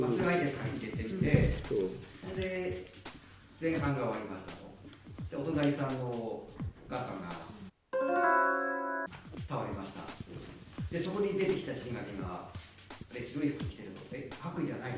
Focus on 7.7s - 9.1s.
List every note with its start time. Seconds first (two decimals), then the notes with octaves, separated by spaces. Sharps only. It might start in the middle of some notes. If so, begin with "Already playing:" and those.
7.93 C5
8.00 C#4
8.08 F4
8.16 F#4
8.23 E4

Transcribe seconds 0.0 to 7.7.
な、まあ、それは相手書いてって。みて、そう。で、前半が終わりましたと。で、お隣さんのお母さんが